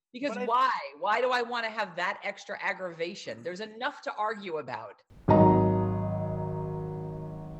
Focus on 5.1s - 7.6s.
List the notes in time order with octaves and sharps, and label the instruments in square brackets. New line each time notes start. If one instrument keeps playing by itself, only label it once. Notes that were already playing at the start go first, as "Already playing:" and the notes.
[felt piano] G#1 F#3 D#5 A#5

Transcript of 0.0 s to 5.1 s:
Because I- why? Why do I want to have that extra aggravation? There's enough to argue about.